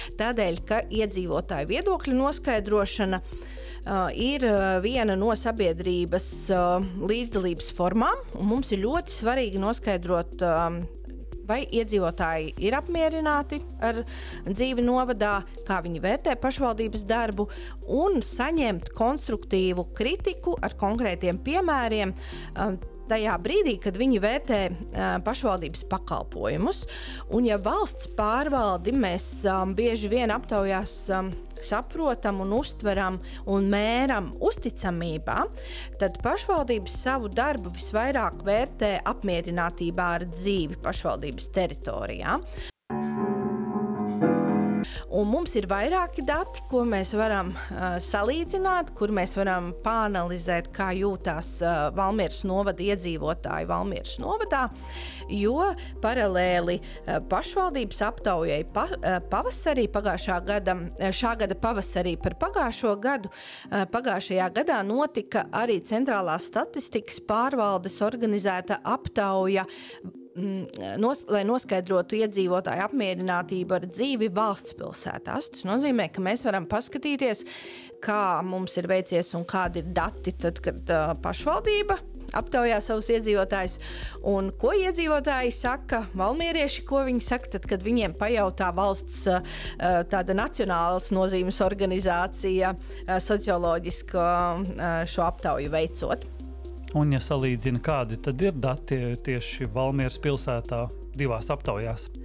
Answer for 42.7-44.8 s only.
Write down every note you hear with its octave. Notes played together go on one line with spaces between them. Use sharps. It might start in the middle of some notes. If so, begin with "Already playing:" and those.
D2
C3 G#3
D2
C3 G#3
G#2
E3 B3 D4 F4
G#2